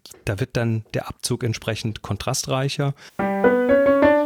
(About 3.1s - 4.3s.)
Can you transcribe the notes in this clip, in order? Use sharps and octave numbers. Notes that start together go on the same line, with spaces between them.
G3 G4
B3 B4
C#4 C#5
C#4 C#5
D4 D5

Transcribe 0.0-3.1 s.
da wird dann der Abzug entsprechend kontrastreicher.